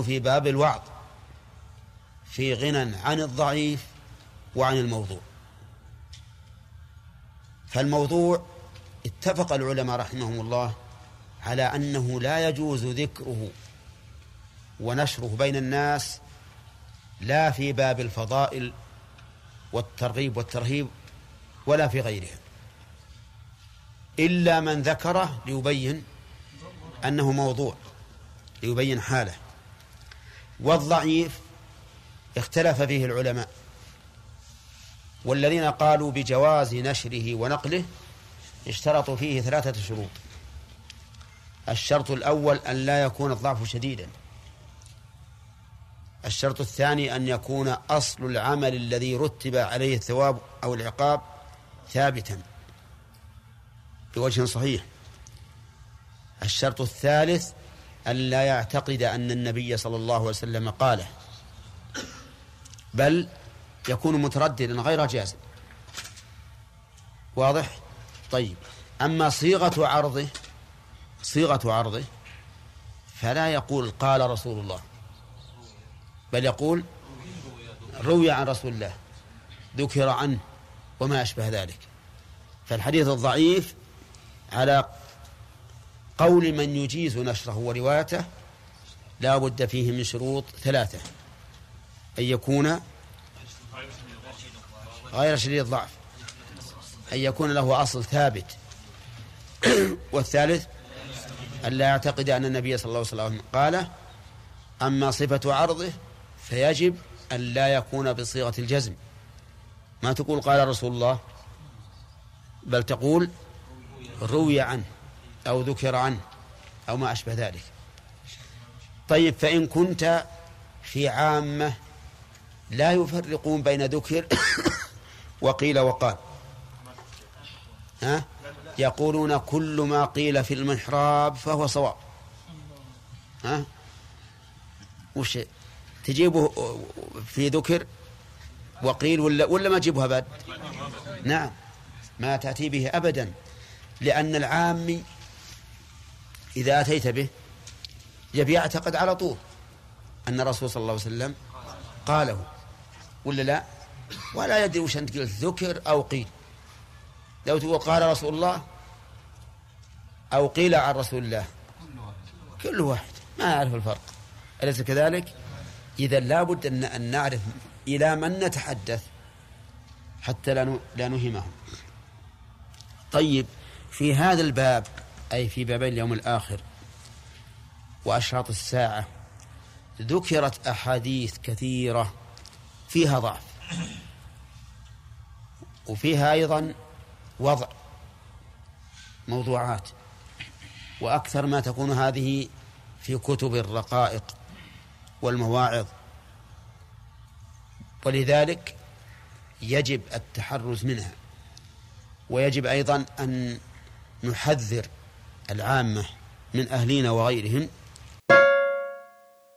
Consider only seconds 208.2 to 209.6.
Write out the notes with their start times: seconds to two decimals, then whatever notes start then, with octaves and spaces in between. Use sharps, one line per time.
208.30 C#5 F5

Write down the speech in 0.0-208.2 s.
في باب الوعظ في غنى عن الضعيف وعن الموضوع. فالموضوع اتفق العلماء رحمهم الله على أنه لا يجوز ذكره ونشره بين الناس لا في باب الفضائل والترغيب والترهيب ولا في غيرها. إلا من ذكره ليبين أنه موضوع ليبين حاله. والضعيف اختلف فيه العلماء. والذين قالوا بجواز نشره ونقله اشترطوا فيه ثلاثة شروط. الشرط الأول أن لا يكون الضعف شديدا. الشرط الثاني أن يكون أصل العمل الذي رتب عليه الثواب أو العقاب ثابتا. بوجه صحيح. الشرط الثالث أن لا يعتقد أن النبي صلى الله عليه وسلم قاله. بل يكون مترددا غير جازم واضح؟ طيب. أما صيغة عرضه صيغة عرضه فلا يقول قال رسول الله. بل يقول روي عن رسول الله ذكر عنه وما أشبه ذلك. فالحديث الضعيف على قول من يجيز نشره وروايته لا بد فيه من شروط ثلاثة أن يكون غير شديد الضعف أن يكون له أصل ثابت. والثالث أن لا يعتقد أن النبي صلى الله عليه وسلم قاله أما صفة عرضه فيجب أن لا يكون بصيغة الجزم. ما تقول قال رسول الله؟ بل تقول روي عنه أو ذكر عنه أو ما أشبه ذلك. طيب فإن كنت في عامة لا يفرقون بين ذكر وقيل وقال. ها؟ يقولون كل ما قيل في المحراب فهو صواب. ها؟ وش تجيبه في ذكر وقيل ولا ولا ما تجيبه ابد نعم ما تأتي به ابدا. لأن العامي إذا أتيت به يبي يعتقد على طول أن الرسول صلى الله عليه وسلم قاله. ولا لا؟ ولا يدري وش أنت قلت ذكر أو قيل. لو تقول قال رسول الله أو قيل عن رسول الله. كل واحد ما يعرف الفرق. أليس كذلك؟ إذا لابد أن أن نعرف إلى من نتحدث حتى لا لا نهمهم. طيب في هذا الباب أي في باب اليوم الآخر. وأشراط الساعة. ذكرت أحاديث كثيرة. فيها ضعف. وفيها أيضا وضع موضوعات. وأكثر ما تكون هذه في كتب الرقائق والمواعظ. ولذلك يجب التحرز منها. ويجب أيضا أن نحذر العامة من أهلنا وغيرهم